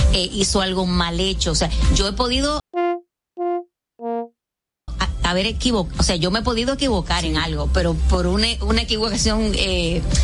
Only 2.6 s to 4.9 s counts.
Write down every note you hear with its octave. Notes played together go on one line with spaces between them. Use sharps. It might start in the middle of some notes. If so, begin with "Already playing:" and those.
F4
F4
A#3